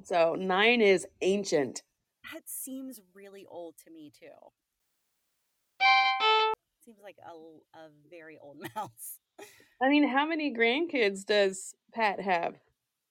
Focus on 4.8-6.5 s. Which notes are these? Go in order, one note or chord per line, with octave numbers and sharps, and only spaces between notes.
G5 C6
A4